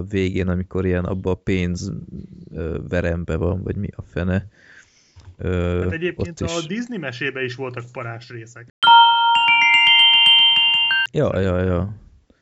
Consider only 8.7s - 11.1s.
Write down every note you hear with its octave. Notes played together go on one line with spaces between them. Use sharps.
A#5 F6 G7
F7
D7
C7
F7
G7
G7
F7
G7
G7
F7
F7
G6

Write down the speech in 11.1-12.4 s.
Ja, ja, ja.